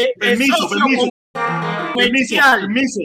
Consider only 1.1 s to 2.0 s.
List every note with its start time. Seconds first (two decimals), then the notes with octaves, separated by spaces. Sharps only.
1.35 A#3 C4
1.47 E2
1.62 G#3 A#3 B3
1.79 E4 F4